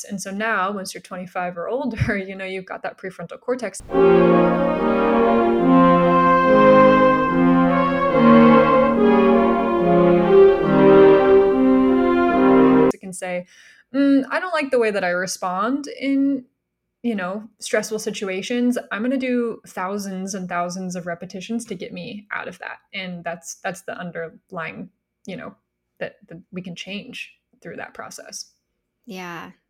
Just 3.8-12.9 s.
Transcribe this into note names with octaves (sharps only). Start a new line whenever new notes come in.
F3 A#3 C#4 G4
D#4
G3 A#3 C#4
F4
F3 C4
C5
D#3 G#3 C4
F3 C4
C#5
D#3 A#3 C#4 C5
G3 A#3 C#4 G#4
F4
F3 G#3 C#4
G4
D#3 G3 C4 G4
G3 C4
F4
D#3 G3 C4